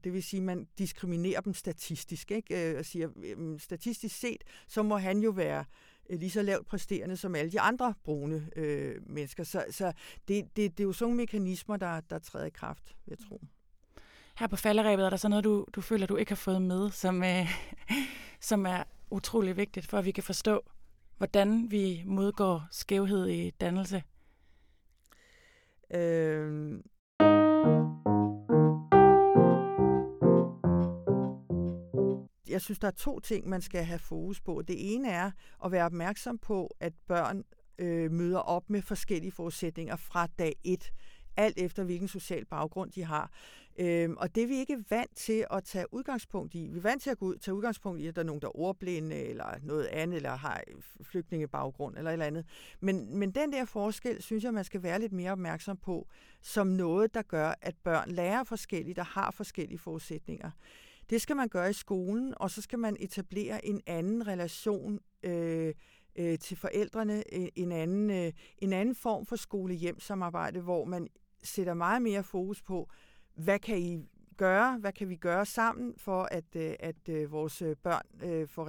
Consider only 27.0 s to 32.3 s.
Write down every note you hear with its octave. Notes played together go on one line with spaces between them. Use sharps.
G#2 D#4
D#3 A#3
G#2
D#3 A#3
C2 G4
C3 F3 A#3
C2
C3 F3 A#3
F2
C3 G3
F2
C3 G3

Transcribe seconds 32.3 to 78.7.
jeg synes, der er to ting, man skal have fokus på. Det ene er at være opmærksom på, at børn øh, møder op med forskellige forudsætninger fra dag et alt efter hvilken social baggrund de har. Øhm, og det er vi ikke vant til at tage udgangspunkt i. Vi er vant til at gå ud, tage udgangspunkt i, at der er nogen, der er ordblinde, eller noget andet, eller har flygtningebaggrund, eller et eller andet. Men, men den der forskel, synes jeg, man skal være lidt mere opmærksom på, som noget, der gør, at børn lærer forskelligt og har forskellige forudsætninger. Det skal man gøre i skolen, og så skal man etablere en anden relation øh, øh, til forældrene, en anden, øh, en anden form for skole-hjem-samarbejde, hvor man sætter meget mere fokus på, hvad kan I gøre, hvad kan vi gøre sammen for, at, øh, at øh, vores øh, børn får